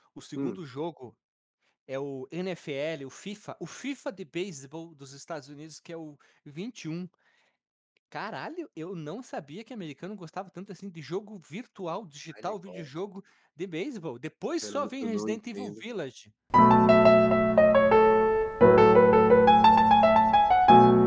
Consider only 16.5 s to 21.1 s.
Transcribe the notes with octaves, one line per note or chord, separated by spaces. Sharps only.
B2 F#3 A3 B5
A5
E5
E5
E5
D#5
C#5
A4
A2 F#3 A3 B4
A4
B4
A4
B4
G#5
A5
A5
G#5
E5
A5
G#5
F#5
B2 F#3 A3 G#5